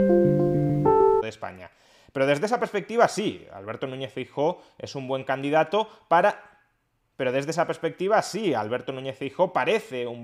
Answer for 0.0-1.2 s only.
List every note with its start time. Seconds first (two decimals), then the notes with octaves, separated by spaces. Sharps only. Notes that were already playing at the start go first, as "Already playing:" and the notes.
Already playing: G3 C5
0.09 F4
0.25 D3
0.39 F4
0.54 D3
0.69 D3
0.85 G4 A4
1.00 G4